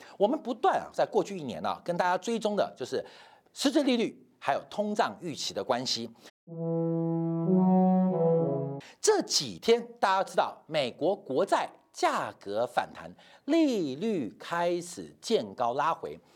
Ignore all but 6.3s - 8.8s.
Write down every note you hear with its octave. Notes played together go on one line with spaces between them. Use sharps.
E3
F#3
E3
C#3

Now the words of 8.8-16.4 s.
这几天大家知道，美国国债价格反弹，利率开始见高拉回，